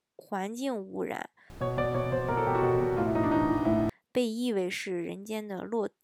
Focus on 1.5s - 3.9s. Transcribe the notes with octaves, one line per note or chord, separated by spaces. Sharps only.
B2 C#5
B2 D5
B2 C#5
B2 C5
B2 A#4
A4
B2 G4
F#4
B2
B2
A2 F4
E4
A2 D#4
D4
E3 D#4
E3
A2 E4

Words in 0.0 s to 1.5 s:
环境污染，